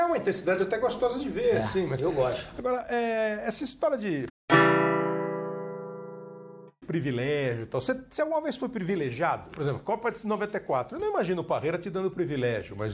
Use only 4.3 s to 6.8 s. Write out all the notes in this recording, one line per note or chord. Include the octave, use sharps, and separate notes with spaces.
C#3 E3 G3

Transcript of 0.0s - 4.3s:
é uma intensidade até gostosa de ver, é, assim. Mas... Eu gosto. Agora, é, essa história de